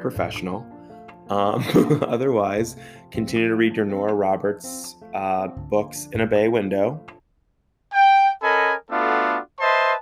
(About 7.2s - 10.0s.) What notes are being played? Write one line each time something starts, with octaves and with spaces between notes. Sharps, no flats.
G5
C#4 A4 A#4 D#5 G#5 B5
A3 B3 D4 F4 F#4 A4
B4 C5 D#5 E5 A5 C6